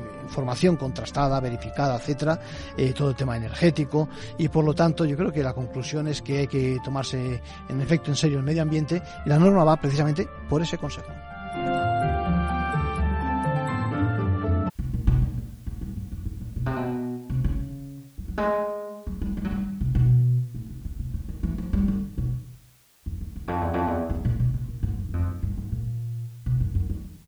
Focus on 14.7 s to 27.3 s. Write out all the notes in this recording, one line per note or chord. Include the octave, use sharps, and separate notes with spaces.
C3
A#2
B2
A#2
A#2
G#2
G2
G#2
F2
A2
A#2
B2
C3
B2
C3
C#3
F#3
F#3
G#3
F#3
G3
G#3
F#3
G3
C3
B2
A2
C3
D3
C3
C#3
D#3
E3
F3
G3
D3
B2
F2
F2
E2
F2
E2
F2
E2
E2
A#2
B2
C3
A#2
G#2
F#2
F#2
F2
F#2
G2
G#2
A#2
B2
F#2
F#2
F2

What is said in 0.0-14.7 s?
formación contrastada, verificada, etcétera, eh, todo el tema energético y por lo tanto yo creo que la conclusión es que hay que tomarse en efecto en serio el medio ambiente y la norma va precisamente por ese consejo.